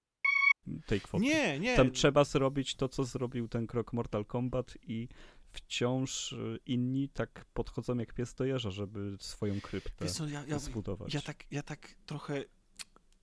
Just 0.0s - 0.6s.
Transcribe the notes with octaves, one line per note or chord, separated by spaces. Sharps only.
C#6